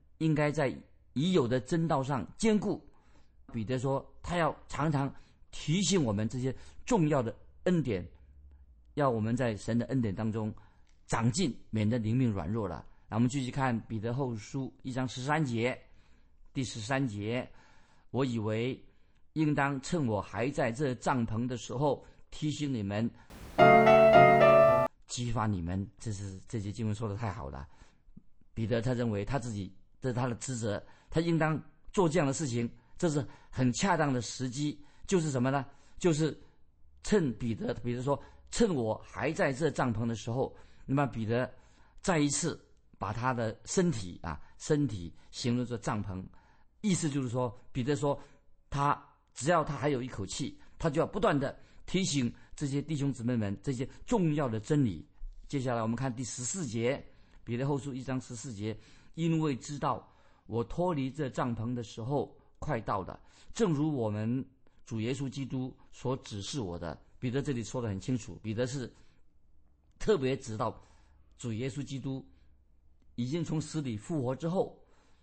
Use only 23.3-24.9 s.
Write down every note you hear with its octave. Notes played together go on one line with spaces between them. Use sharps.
C#3 F#3 A3 D#5 F5
E5 F#5
C#3 F#3 A3 D#5 F5
D5 E5
B2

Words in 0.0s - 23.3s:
应该在已有的真道上兼顾。彼得说，他要常常提醒我们这些重要的。恩典，要我们在神的恩典当中长进，免得灵命软弱了。那我们继续看彼得后书一章十三节，第十三节，我以为应当趁我还在这帐篷的时候提醒你们，